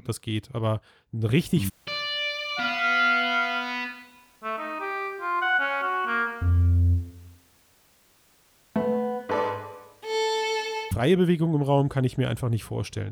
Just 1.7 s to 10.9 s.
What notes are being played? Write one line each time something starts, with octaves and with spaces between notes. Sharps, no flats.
D5
B3 F5
A3
D#4
G4
F4
F#5
C#4
F#4
A#3
F2
A3 B3
G#2 A4 B4 D5
A4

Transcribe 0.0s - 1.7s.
ob das geht, aber eine richtig mhm.